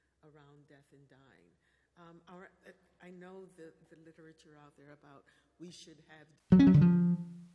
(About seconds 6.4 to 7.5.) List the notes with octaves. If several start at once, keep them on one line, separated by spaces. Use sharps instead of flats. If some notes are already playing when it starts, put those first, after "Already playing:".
F#3
C#4
F#3
D3
F3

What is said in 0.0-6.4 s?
around death and dying. Um, our, I know the, the literature out there about we should have